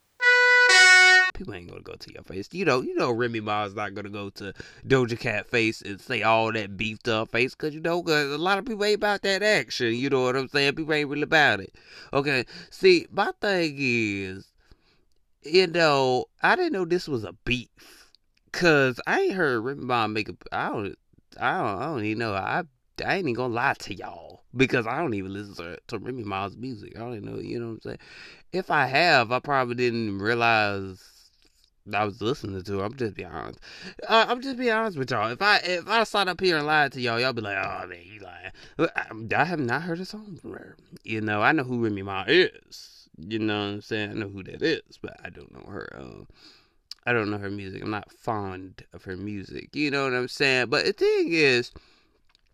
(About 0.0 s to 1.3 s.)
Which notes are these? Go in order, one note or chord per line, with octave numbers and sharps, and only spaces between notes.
B4
F#4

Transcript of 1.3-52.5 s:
People ain't gonna go to your face. You know, you know Remy Ma's not gonna go to Doja Cat face and say all that beefed up face because you know cause a lot of people ain't about that action. You know what I'm saying? People ain't really about it. Okay, see, my thing is you know, I didn't know this was a beef. Cause I ain't heard Remy Ma make a. I don't. I don't. I don't even know. I. I ain't even gonna lie to y'all because I don't even listen to, to Remy Ma's music. I don't even know. You know what I'm saying? If I have, I probably didn't realize I was listening to. Her. I'm just be honest. Uh, I'm just be honest with y'all. If I if I sat up here and lied to y'all, y'all be like, "Oh man, you lying." I, I have not heard a song from her. You know, I know who Remy Ma is. You know what I'm saying? I know who that is, but I don't know her. Uh, I don't know her music. I'm not fond of her music. You know what I'm saying? But the thing is,